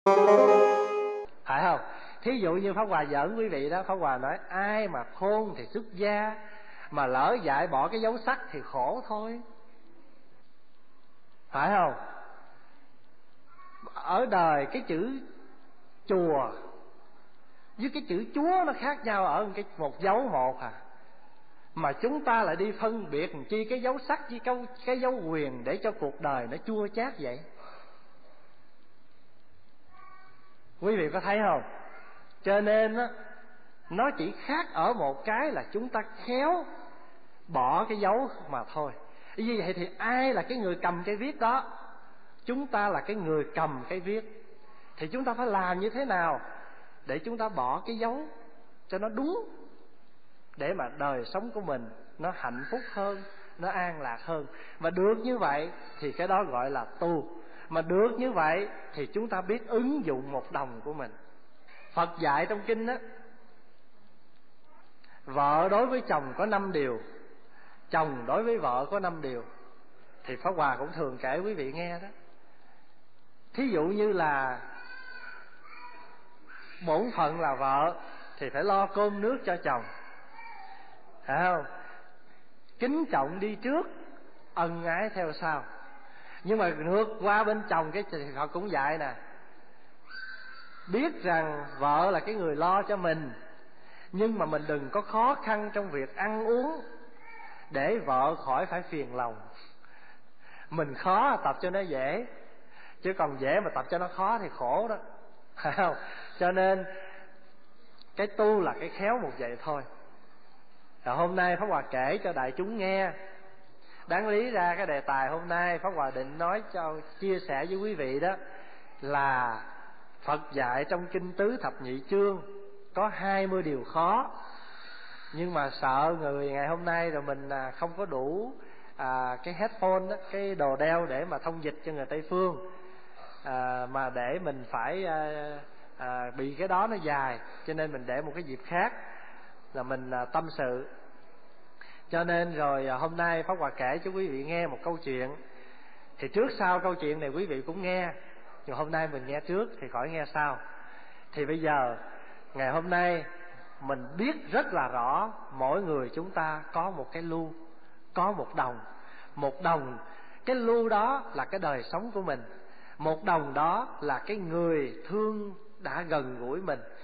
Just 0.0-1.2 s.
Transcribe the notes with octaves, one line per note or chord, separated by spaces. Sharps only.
G3
G#4
G#3
C4
G#4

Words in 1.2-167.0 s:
Phải không? Thí dụ như pháp hòa giỡn quý vị đó, pháp hòa nói, ai mà khôn thì xuất gia, mà lỡ dại bỏ cái dấu sắc thì khổ thôi. Phải không? Ở đời cái chữ chùa với cái chữ chúa nó khác nhau ở cái, một dấu một à mà chúng ta lại đi phân biệt chi cái dấu sắc chi cái, cái dấu quyền để cho cuộc đời nó chua chát vậy? Quý vị có thấy không? Cho nên á nó chỉ khác ở một cái là chúng ta khéo bỏ cái dấu mà thôi. Như vậy thì ai là cái người cầm cái viết đó? Chúng ta là cái người cầm cái viết. Thì chúng ta phải làm như thế nào để chúng ta bỏ cái dấu cho nó đúng? Để mà đời sống của mình nó hạnh phúc hơn, nó an lạc hơn. Và được như vậy thì cái đó gọi là tu. Mà được như vậy thì chúng ta biết ứng dụng một đồng của mình. Phật dạy trong kinh á, vợ đối với chồng có năm điều, chồng đối với vợ có năm điều. Thì pháp hòa cũng thường kể quý vị nghe đó. Thí dụ như là bổn phận là vợ thì phải lo cơm nước cho chồng phải không? Kính trọng đi trước, ân ái theo sau. Nhưng mà ngược qua bên chồng cái thì họ cũng dạy nè. Biết rằng vợ là cái người lo cho mình, nhưng mà mình đừng có khó khăn trong việc ăn uống để vợ khỏi phải phiền lòng. Mình khó tập cho nó dễ, chứ còn dễ mà tập cho nó khó thì khổ đó. Phải không? Cho nên cái tu là cái khéo một vậy thôi rồi hôm nay pháp hòa kể cho đại chúng nghe. Đáng lý ra cái đề tài hôm nay pháp hòa định nói cho chia sẻ với quý vị đó là phật dạy trong kinh tứ thập nhị chương có hai mươi điều khó. Nhưng mà sợ người ngày hôm nay rồi mình à, không có đủ à, cái headphone đó, cái đồ đeo để mà thông dịch cho người tây phương à, mà để mình phải à, à, bị cái đó nó dài cho nên mình để một cái dịp khác là mình là tâm sự. Cho nên rồi à, hôm nay pháp hòa kể cho quý vị nghe một câu chuyện. Thì trước sau câu chuyện này quý vị cũng nghe, nhưng hôm nay mình nghe trước thì khỏi nghe sau. Thì bây giờ, ngày hôm nay mình biết rất là rõ mỗi người chúng ta có một cái lưu có một đồng. Một đồng, cái lưu đó là cái đời sống của mình. Một đồng đó là cái người thương đã gần gũi mình